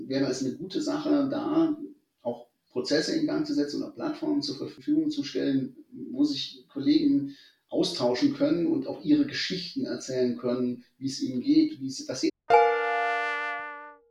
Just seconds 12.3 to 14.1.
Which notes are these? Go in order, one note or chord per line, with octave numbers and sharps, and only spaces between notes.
D4 A#4 B4 F5 G#5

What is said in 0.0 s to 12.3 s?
wäre es eine gute Sache, da auch Prozesse in Gang zu setzen oder Plattformen zur Verfügung zu stellen, wo sich Kollegen austauschen können und auch ihre Geschichten erzählen können, wie es ihnen geht, wie sie, was sie